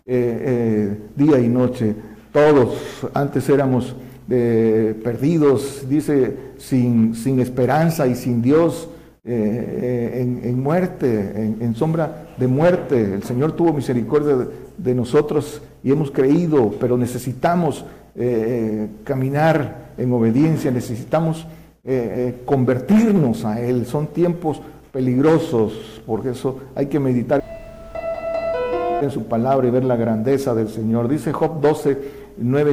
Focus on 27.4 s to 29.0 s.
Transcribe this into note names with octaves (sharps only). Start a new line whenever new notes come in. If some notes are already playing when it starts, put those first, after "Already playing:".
Already playing: E5
E5
E5
E5
B4
F4